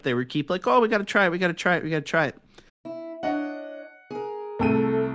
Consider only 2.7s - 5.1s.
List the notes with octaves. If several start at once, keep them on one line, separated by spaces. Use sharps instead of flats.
E4
D4 C#5 D#5 F#5
G#4 A#4
C2 A3 A4 G5 D#7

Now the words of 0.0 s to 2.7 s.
They were keep like, oh, we got to try it. We got to try it. We got to try it.